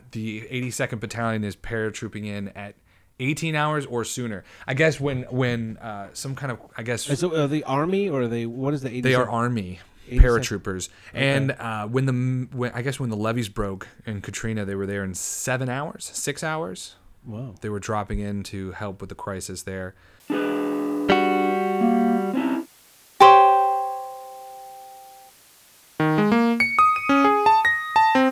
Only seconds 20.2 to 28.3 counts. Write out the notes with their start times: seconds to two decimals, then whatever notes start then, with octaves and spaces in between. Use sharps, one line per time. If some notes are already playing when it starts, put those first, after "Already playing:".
20.30 D4 G#4 B4
21.10 G3 F#4
21.81 A#3
22.33 C4 C#4 E4
23.20 G4 C5 C#5
26.00 D#3
26.18 G#3
26.32 A#3
26.60 C#7
26.79 D#6
26.96 D#7
27.09 C#4
27.24 G#4
27.46 A5
27.65 A#6
27.96 A5
28.15 C4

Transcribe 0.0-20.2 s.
The 82nd Battalion is paratrooping in at 18 hours or sooner. I guess when when uh, some kind of I guess So are they army or are they? What is the? 82nd? they are army 82nd paratroopers. And uh, when the when I guess when the levees broke in Katrina, they were there in seven hours, six hours. Wow. they were dropping in to help with the crisis there.